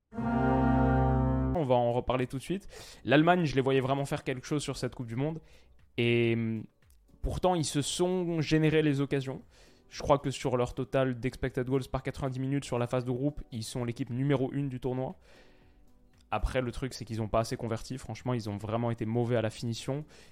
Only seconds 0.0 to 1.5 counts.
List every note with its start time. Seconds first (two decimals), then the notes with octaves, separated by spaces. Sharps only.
0.17 C2 C3 A#3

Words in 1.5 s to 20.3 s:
On va en reparler tout de suite. L'Allemagne, je les voyais vraiment faire quelque chose sur cette Coupe du Monde. Et hum, pourtant, ils se sont générés les occasions. Je crois que sur leur total d'expected goals par 90 minutes sur la phase de groupe, ils sont l'équipe numéro 1 du tournoi. Après, le truc, c'est qu'ils n'ont pas assez converti. Franchement, ils ont vraiment été mauvais à la finition.